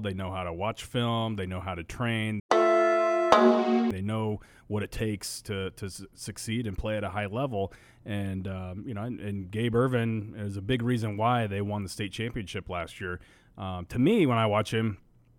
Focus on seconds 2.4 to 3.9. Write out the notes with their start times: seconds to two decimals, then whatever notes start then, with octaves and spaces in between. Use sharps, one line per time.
2.51 A3 F4 E5
3.32 G#3 A#3 F#4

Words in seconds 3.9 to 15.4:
They know what it takes to to succeed and play at a high level. And um, you know, and, and, Gabe Ervin is a big reason why they won the state championship last year. Um, to me, when I watch him,